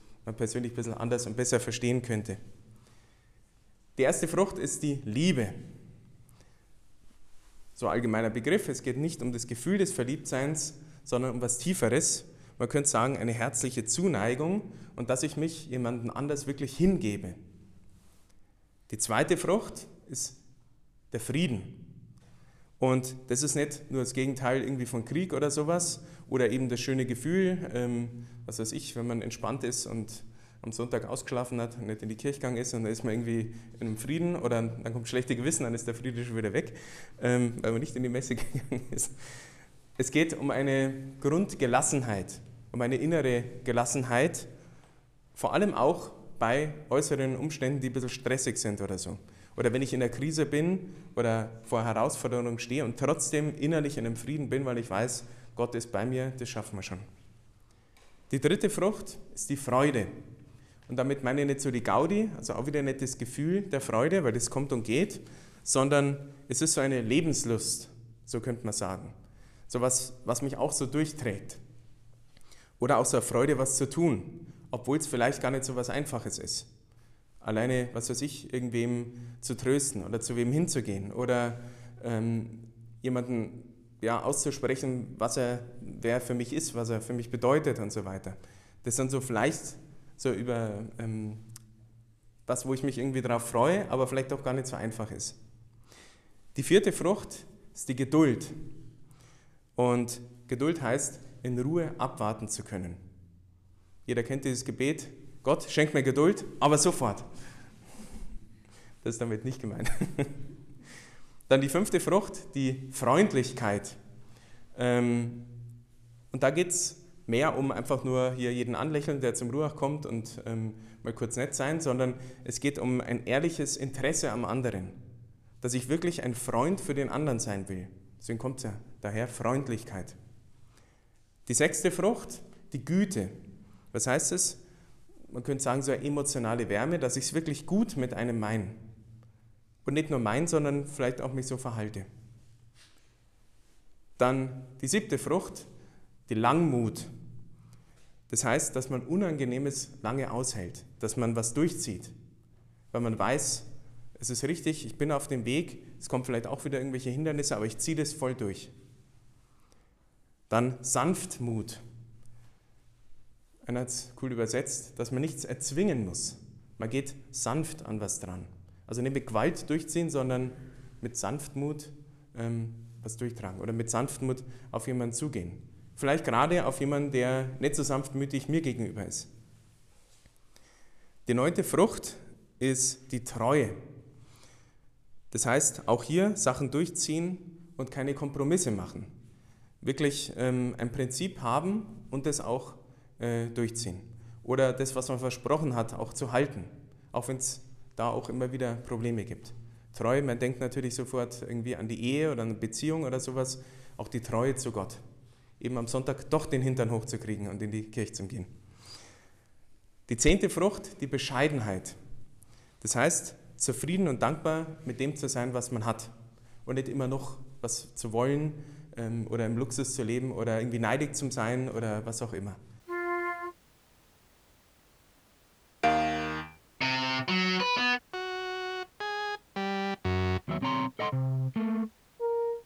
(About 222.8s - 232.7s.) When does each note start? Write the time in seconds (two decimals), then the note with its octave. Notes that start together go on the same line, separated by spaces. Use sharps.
222.86 F4
225.83 D#2 D#3 F5 D7
226.82 C3
227.28 F#3
227.60 B4
227.77 B3
228.14 F#4
229.00 G#4
229.56 G3
230.05 F#2
230.48 D#2 F#3 B3 E5
230.61 B1 C4 C#5 A#5 C6
230.99 A4 D#5 F#5 A#5 C6
231.12 C3
231.56 A3 A#3
232.21 A#4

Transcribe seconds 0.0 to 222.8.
man persönlich ein bisschen anders und besser verstehen könnte. Die erste Frucht ist die Liebe. So allgemeiner Begriff. Es geht nicht um das Gefühl des Verliebtseins, sondern um was Tieferes. Man könnte sagen, eine herzliche Zuneigung und dass ich mich jemandem anders wirklich hingebe. Die zweite Frucht ist der Frieden. Und das ist nicht nur das Gegenteil irgendwie von Krieg oder sowas oder eben das schöne Gefühl, ähm, was weiß ich, wenn man entspannt ist und am Sonntag ausgeschlafen hat, nicht in die Kirche gegangen ist und dann ist man irgendwie in einem Frieden oder dann kommt schlechte Gewissen, dann ist der Friede schon wieder weg, ähm, weil man nicht in die Messe gegangen ist. Es geht um eine Grundgelassenheit, um eine innere Gelassenheit, vor allem auch bei äußeren Umständen, die ein bisschen stressig sind oder so. Oder wenn ich in der Krise bin oder vor Herausforderungen stehe und trotzdem innerlich in einem Frieden bin, weil ich weiß, Gott ist bei mir, das schaffen wir schon. Die dritte Frucht ist die Freude. Und damit meine ich nicht so die Gaudi, also auch wieder nicht das Gefühl der Freude, weil das kommt und geht, sondern es ist so eine Lebenslust, so könnte man sagen. So was, was mich auch so durchträgt. Oder auch so eine Freude, was zu tun, obwohl es vielleicht gar nicht so was Einfaches ist. Alleine, was weiß ich, irgendwem zu trösten oder zu wem hinzugehen oder ähm, jemanden ja, auszusprechen, was er, wer für mich ist, was er für mich bedeutet und so weiter. Das sind so vielleicht so über ähm, was, wo ich mich irgendwie darauf freue, aber vielleicht auch gar nicht so einfach ist. Die vierte Frucht ist die Geduld. Und Geduld heißt, in Ruhe abwarten zu können. Jeder kennt dieses Gebet, Gott, schenk mir Geduld, aber sofort. Das ist damit nicht gemeint. Dann die fünfte Frucht, die Freundlichkeit. Ähm, und da geht es mehr um einfach nur hier jeden anlächeln, der zum Ruach kommt und ähm, mal kurz nett sein, sondern es geht um ein ehrliches Interesse am anderen, dass ich wirklich ein Freund für den anderen sein will. Deswegen kommt ja daher Freundlichkeit. Die sechste Frucht, die Güte. Was heißt es? Man könnte sagen, so eine emotionale Wärme, dass ich es wirklich gut mit einem meine. Und nicht nur mein, sondern vielleicht auch mich so verhalte. Dann die siebte Frucht, die Langmut. Das heißt, dass man Unangenehmes lange aushält, dass man was durchzieht, weil man weiß, es ist richtig, ich bin auf dem Weg, es kommen vielleicht auch wieder irgendwelche Hindernisse, aber ich ziehe das voll durch. Dann Sanftmut. Einer hat es cool übersetzt, dass man nichts erzwingen muss. Man geht sanft an was dran. Also nicht mit Gewalt durchziehen, sondern mit Sanftmut ähm, was durchtragen oder mit Sanftmut auf jemanden zugehen. Vielleicht gerade auf jemanden, der nicht so sanftmütig mir gegenüber ist. Die neunte Frucht ist die Treue. Das heißt, auch hier Sachen durchziehen und keine Kompromisse machen. wirklich ähm, ein Prinzip haben und das auch äh, durchziehen. Oder das, was man versprochen hat, auch zu halten, auch wenn es da auch immer wieder Probleme gibt. Treue, man denkt natürlich sofort irgendwie an die Ehe oder eine Beziehung oder sowas, auch die Treue zu Gott. Eben am Sonntag doch den Hintern hochzukriegen und in die Kirche zu gehen. Die zehnte Frucht, die Bescheidenheit. Das heißt, zufrieden und dankbar mit dem zu sein, was man hat und nicht immer noch was zu wollen ähm, oder im Luxus zu leben oder irgendwie neidig zu sein oder was auch immer.